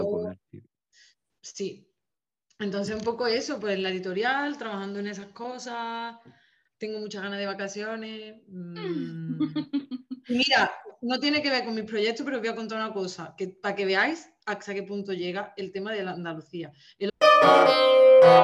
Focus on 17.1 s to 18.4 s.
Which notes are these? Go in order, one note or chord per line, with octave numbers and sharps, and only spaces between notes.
D5 D#5
F2 C#4 A#4
C4
E2 B2 B3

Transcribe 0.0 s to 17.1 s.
poder. Sí. Entonces, un poco eso, pues la editorial, trabajando en esas cosas. Tengo muchas ganas de vacaciones. Mm. Mira, no tiene que ver con mis proyectos, pero os voy a contar una cosa, que para que veáis hasta qué punto llega el tema de la Andalucía. El